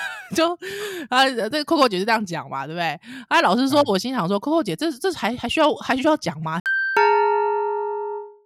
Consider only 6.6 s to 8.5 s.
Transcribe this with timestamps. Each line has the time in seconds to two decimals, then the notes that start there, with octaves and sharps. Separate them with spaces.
6.66 G6
6.97 G#4 A5 A#5 F6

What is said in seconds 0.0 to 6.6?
就 啊，这个 Coco 姐是这样讲嘛，对不对？哎，老师说，我心想说，Coco 姐，这这还还需要还需要讲吗？